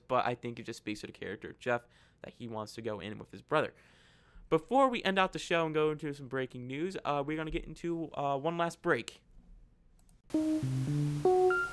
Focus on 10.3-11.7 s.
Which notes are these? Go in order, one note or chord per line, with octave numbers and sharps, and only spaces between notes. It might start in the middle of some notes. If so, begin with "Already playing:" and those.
D#4
C3
D3
F#4
F6